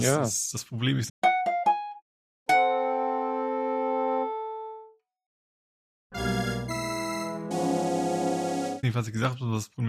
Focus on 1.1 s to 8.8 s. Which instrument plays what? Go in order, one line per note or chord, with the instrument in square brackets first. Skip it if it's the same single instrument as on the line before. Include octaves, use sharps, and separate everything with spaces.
[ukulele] F#5
F5
G#5
[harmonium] C4 [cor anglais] A4 [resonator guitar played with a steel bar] F#5
[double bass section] B1 G3 A#3 [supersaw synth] F5 G#6
[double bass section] E3 G#3 [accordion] E4 [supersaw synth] E6 B6 C7
[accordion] G#2 B3 [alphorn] F3 [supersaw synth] C#4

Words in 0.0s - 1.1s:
ist, ja. das, das Problem ist